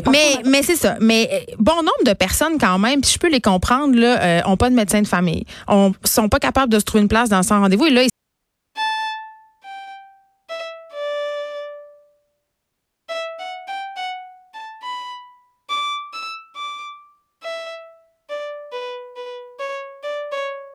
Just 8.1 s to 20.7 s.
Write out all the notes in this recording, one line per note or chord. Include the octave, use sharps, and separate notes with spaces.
A5
G5
E5
D5
E5
F#5
G5
F#5
A5
B5
D6
E6
D6
E5
D5
B4
B4
C#5
D5
C#5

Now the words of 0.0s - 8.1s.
Mais, mais, c'est ça. Mais bon nombre de personnes, quand même, puis je peux les comprendre, là, ont pas de médecin de famille. On sont pas capables de se trouver une place dans son rendez-vous et là, ils